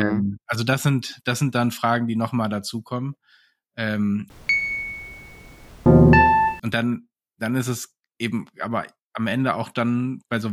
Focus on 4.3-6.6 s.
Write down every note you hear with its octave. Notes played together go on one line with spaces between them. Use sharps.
C#7
D#2 B2 F3
A5